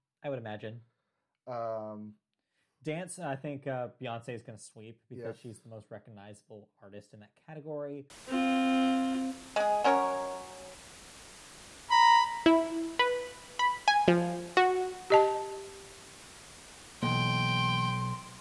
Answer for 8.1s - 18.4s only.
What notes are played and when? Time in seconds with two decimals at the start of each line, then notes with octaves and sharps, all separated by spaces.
8.28 C4 F4
9.56 G#3 G#4
9.84 F#3 C#4 A#4 C#5
11.91 A#5 B5
12.46 E4
12.99 B4
13.59 B5
13.88 G#5
14.08 F3
14.57 F#4
15.10 G4 D#5 A5
17.03 B1 E3 A#3 G5 C6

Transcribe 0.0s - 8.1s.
I would imagine Um, dance. I think uh, Beyonce is going to sweep because Yes. she's the most recognizable artist in that category.